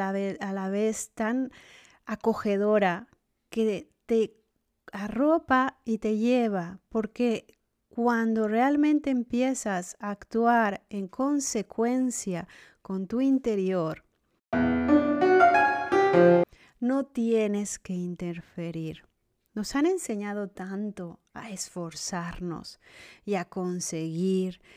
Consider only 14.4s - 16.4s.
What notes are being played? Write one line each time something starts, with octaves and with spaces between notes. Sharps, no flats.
E2
D4
F#4
F5
G#5
G4
F3